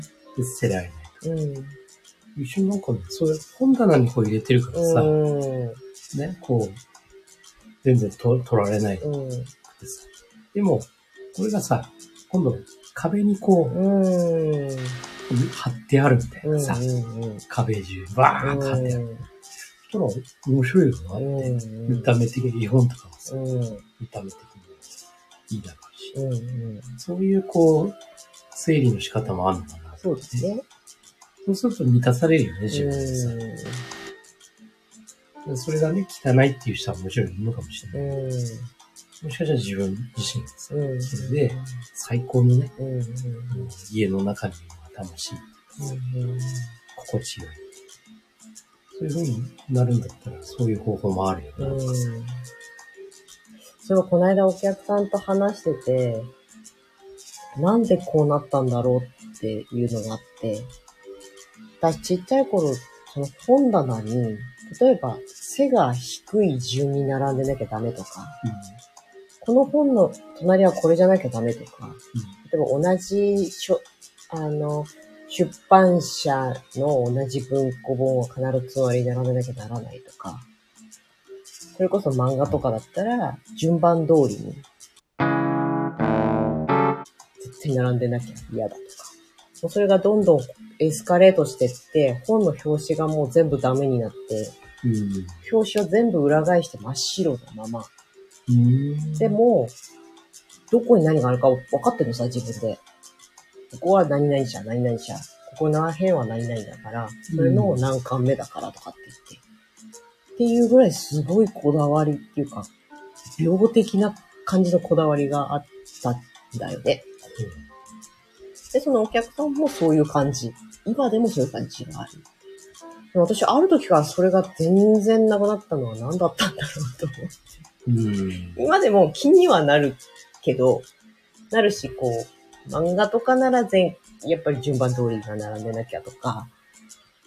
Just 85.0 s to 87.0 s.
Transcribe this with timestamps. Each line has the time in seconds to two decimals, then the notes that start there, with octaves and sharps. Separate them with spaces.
85.20 C#3 E3 G#3
86.00 D#2 A2
86.69 C#3 F#3 G3 A4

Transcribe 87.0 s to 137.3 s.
絶対並んでなきゃ嫌だとか。もうそれがどんどんエスカレートしてって、本の表紙がもう全部ダメになって、うん。表紙を全部裏返して真っ白なまま。うん。でも、どこに何があるか分かってるのさ、自分で。ここは何々社、何々社。ここの辺は何々だから、それの何巻目だからとかって言って。っていうぐらいすごいこだわりっていうか、量的な感じのこだわりがあったんだよね。で、そのお客さんもそういう感じ。今でもそういう感じがある。私、ある時からそれが全然なくなったのは何だったんだろうと思って。うん。今でも気にはなるけど、なるし、こう、漫画とかなら全、やっぱり順番通りが並んでなきゃとか、